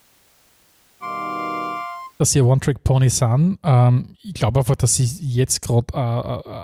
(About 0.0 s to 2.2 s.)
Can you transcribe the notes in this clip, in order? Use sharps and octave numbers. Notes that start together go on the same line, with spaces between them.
B2 D#3 G3 F5 C6 D6